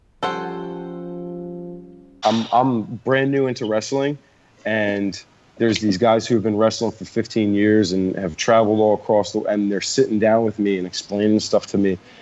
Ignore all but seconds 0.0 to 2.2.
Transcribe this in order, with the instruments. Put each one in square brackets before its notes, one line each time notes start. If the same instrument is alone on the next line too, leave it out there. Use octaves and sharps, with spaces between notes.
[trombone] F3 [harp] G3 C#4 G4 [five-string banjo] A4 C5 F#5